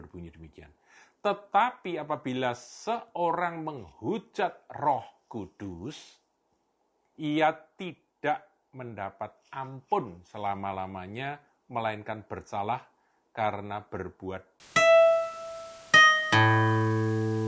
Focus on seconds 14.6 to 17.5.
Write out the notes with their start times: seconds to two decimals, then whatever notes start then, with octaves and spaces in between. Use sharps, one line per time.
14.76 E5
15.94 D#5
16.32 A2